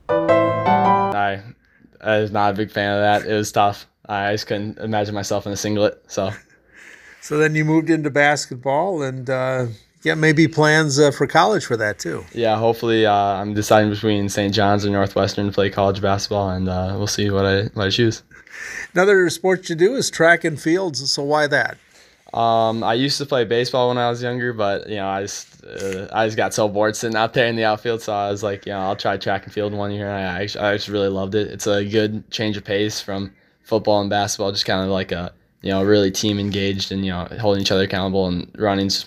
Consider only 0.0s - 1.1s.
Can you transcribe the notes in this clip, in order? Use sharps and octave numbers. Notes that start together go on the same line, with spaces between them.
E3 B4 D5
A2 C5 E5
A2
G3 F#5 A5
G3 G5 B5